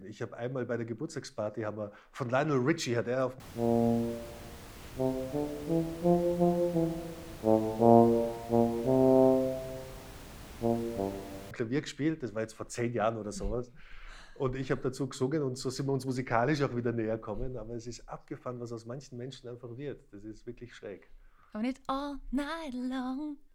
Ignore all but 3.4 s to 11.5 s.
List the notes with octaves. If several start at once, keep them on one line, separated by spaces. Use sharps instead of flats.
A#2
C3
D3
E3
F3
F3
E3
A2
A#2
A#2
C3
A#2
G2